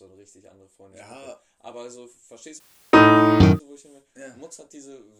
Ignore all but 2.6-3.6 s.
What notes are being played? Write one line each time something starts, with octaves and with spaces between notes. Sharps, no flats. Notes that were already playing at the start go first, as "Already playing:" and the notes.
A2 D#4
F#2 A2 D#3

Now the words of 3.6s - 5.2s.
du, wo ich hin will? Ja. Mutz hat diese